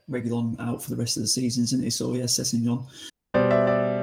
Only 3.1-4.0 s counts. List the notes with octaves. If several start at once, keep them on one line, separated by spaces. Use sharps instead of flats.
B2 G3 C5 D5
D5 E5
D5 E5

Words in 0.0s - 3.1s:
Reguilon out for the rest of the season, isn't he? So, yeah, Sessegnon,